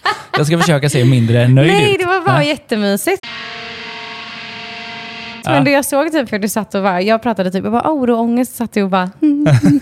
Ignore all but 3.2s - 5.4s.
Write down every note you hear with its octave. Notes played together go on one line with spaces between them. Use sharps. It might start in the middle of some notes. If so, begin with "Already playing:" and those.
A3 A#3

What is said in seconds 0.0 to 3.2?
jag ska försöka se mindre nöjd Nej, ut. det var bara Nej. jättemysigt.